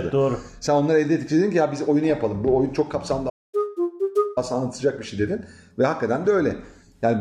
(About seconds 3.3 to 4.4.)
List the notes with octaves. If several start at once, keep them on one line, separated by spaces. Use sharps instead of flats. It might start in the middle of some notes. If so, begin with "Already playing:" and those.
G#4
F4
G4
G#4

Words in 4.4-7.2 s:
aslında anlatacak bir şey dedin. Ve hakikaten de öyle. Yani